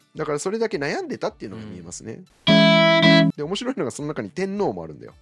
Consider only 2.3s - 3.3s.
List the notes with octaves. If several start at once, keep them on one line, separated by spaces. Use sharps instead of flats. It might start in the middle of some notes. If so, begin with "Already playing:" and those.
E3 G#3 C#4 E4
E3 G#3 C#4 E4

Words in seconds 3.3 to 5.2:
で、面白いのがその中に天皇もあるんだよ。